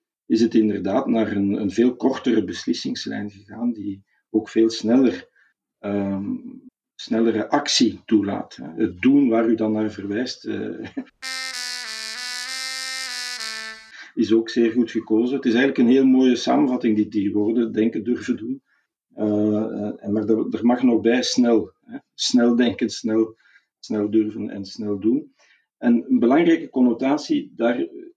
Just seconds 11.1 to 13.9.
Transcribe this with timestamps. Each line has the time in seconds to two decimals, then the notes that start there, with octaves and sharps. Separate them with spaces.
11.23 C4
11.53 B3
11.84 A3
12.15 B3
12.46 C4
13.08 B3
13.39 A3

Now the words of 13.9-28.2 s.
is ook zeer goed gekozen. Het is eigenlijk een heel mooie samenvatting, die die woorden, denken, durven doen. en maar er, mag nog bij snel. Hè. Snel denken, snel, snel durven en snel doen. En een belangrijke connotatie daar